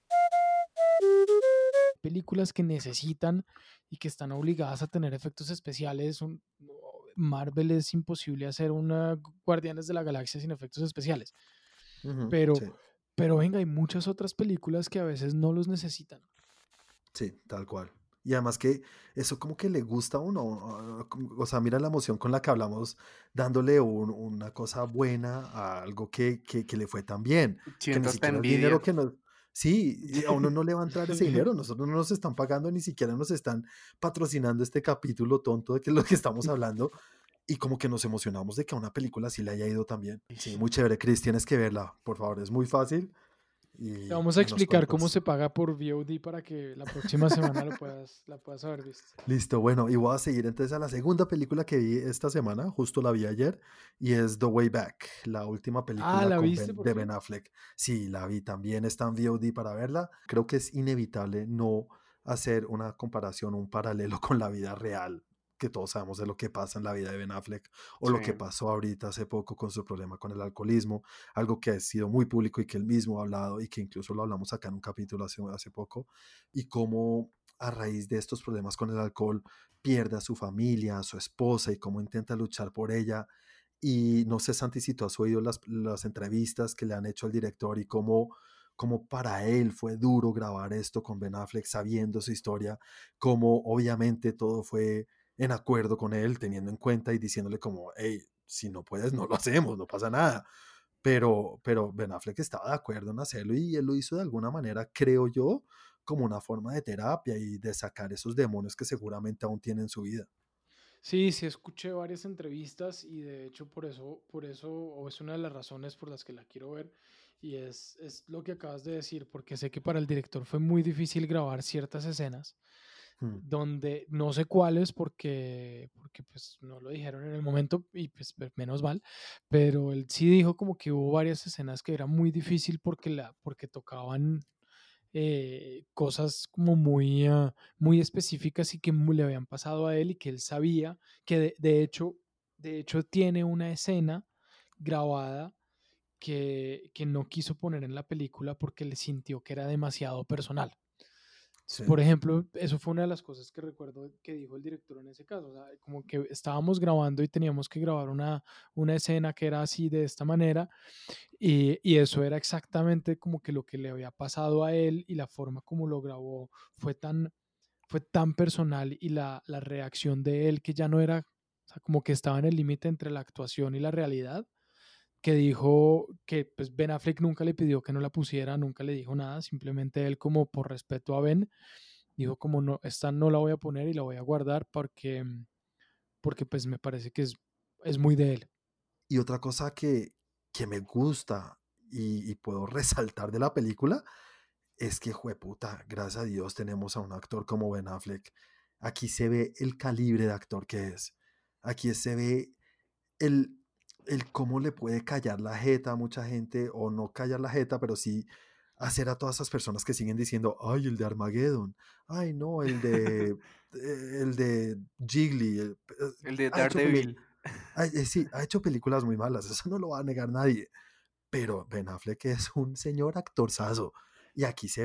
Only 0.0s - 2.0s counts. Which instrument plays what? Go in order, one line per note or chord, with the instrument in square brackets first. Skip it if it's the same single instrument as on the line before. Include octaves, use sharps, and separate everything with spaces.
[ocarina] F5
F5
E5
G4
G#4
C5
C#5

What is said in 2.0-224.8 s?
películas que necesitan y que están obligadas a tener efectos especiales. Marvel es imposible hacer una Guardianes de la Galaxia sin efectos especiales. pero, pero venga, hay muchas otras películas que a veces no los necesitan. Sí, tal cual. Y además que eso como que le gusta a uno. O sea, mira la emoción con la que hablamos, dándole una cosa buena a algo que, que, le fue tan bien. que ni siquiera dinero que nos... Sí, a uno no le va a entrar ese dinero, nosotros no nos están pagando, ni siquiera nos están patrocinando este capítulo tonto de que lo que estamos hablando. Y como que nos emocionamos de que a una película sí le haya ido también. Sí, muy chévere, Chris, tienes que verla, por favor, es muy fácil vamos a explicar cómo se paga por VOD para que la próxima semana lo puedas, la puedas haber visto. Listo, bueno, y voy a seguir entonces a la segunda película que vi esta semana, justo la vi ayer, y es The Way Back, la última película ah, de Ben Affleck. Sí, la vi también, está en VOD para verla. Creo que es inevitable no hacer una comparación, un paralelo con la vida real que todos sabemos de lo que pasa en la vida de Ben Affleck o lo que pasó ahorita hace poco con su problema con el alcoholismo, algo que ha sido muy público y que él mismo ha hablado y que incluso lo hablamos acá en un capítulo hace, hace poco, y cómo a raíz de estos problemas con el alcohol pierde a su familia, a su esposa y cómo intenta luchar por ella. Y no sé, Santi, si tú has oído las, las entrevistas que le han hecho al director y cómo cómo para él fue duro grabar esto con Ben Affleck sabiendo su historia, cómo obviamente todo fue en acuerdo con él, teniendo en cuenta y diciéndole como, hey, si no puedes, no lo hacemos, no pasa nada. Pero, pero Ben Affleck estaba de acuerdo en hacerlo y él lo hizo de alguna manera, creo yo, como una forma de terapia y de sacar esos demonios que seguramente aún tiene en su vida. Sí, sí, escuché varias entrevistas y de hecho por eso, por eso, o es una de las razones por las que la quiero ver, y es, es lo que acabas de decir, porque sé que para el director fue muy difícil grabar ciertas escenas Hmm. donde no sé cuáles porque, porque pues no lo dijeron en el momento y pues menos mal, pero él sí dijo como que hubo varias escenas que era muy difícil porque, la, porque tocaban eh, cosas como muy, ah, muy específicas y que le habían pasado a él y que él sabía que de, hecho, de hecho tiene una escena grabada que, que no quiso poner en la película porque le sintió que era demasiado personal. Por ejemplo, eso fue una de las cosas que recuerdo que dijo el director en ese caso. O sea, como que estábamos grabando y teníamos que grabar una, una escena que era así de esta manera. Y, y, eso era exactamente como que lo que le había pasado a él y la forma como lo grabó fue tan, fue tan personal y la, la reacción de él que ya no era, o sea, como que estaba en el límite entre la actuación y la realidad que dijo que pues Ben Affleck nunca le pidió que no la pusiera, nunca le dijo nada, simplemente él como por respeto a Ben dijo como no, esta no la voy a poner y la voy a guardar porque, porque pues me parece que es, es muy de él. Y otra cosa que, que me gusta y, y, puedo resaltar de la película es que, jueputa, gracias a Dios tenemos a un actor como Ben Affleck. Aquí se ve el calibre de actor que es. Aquí se ve el, el cómo le puede callar la jeta a mucha gente, o no callar la jeta, pero sí hacer a todas esas personas que siguen diciendo, ay, el de Armageddon, ay, no, el de, eh, el de Jiggly, el, de Daredevil. Eh, sí, ha hecho películas muy malas, eso no lo va a negar nadie, pero Ben Affleck es un señor actorzazo y aquí se